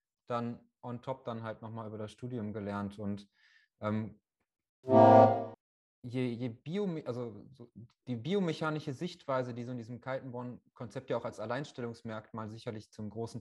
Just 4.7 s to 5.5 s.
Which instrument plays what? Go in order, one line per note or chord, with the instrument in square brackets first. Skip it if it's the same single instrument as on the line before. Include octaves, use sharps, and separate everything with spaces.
[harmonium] C3
A2
A#3